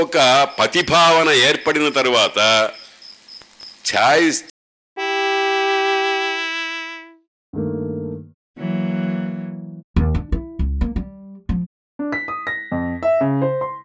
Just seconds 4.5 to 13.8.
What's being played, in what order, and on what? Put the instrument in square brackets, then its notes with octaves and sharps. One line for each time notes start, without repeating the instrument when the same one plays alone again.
[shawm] E4 [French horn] G4
[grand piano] G2 D#3 A3 A#3
[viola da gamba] E3 F#3 A#3
[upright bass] D#2
D4
E4
C#2
A#3
G3
F3
[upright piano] D4
B6
D#6
A#6
F2
E5
C#3
C5
C6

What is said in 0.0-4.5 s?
ఒక ప్రతిభావన ఏర్పడిన తరువాత ఛాయిస్